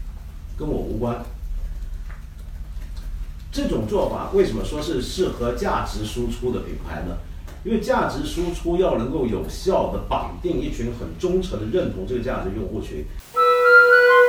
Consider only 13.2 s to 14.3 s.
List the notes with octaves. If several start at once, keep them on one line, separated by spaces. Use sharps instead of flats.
B4 E6
F6
B4 F#6
C6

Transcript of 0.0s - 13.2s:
跟我无关。这种做法为什么说是适合价值输出的品牌呢？因为价值输出要能够有效的绑定一群很忠诚的认同这个价值用户群，